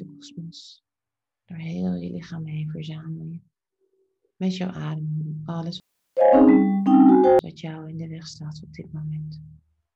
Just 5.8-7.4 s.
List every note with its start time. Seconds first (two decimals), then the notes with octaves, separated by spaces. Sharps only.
6.17 C5 C#5 D#5 F5 G#5
6.33 C4 C#4 D#4 G#4
6.49 G3
6.86 G3 C4 C#4 D#4 G5
7.09 F#4 G#5
7.24 F#4 C5 G5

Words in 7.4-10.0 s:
wat jou in de weg staat op dit moment.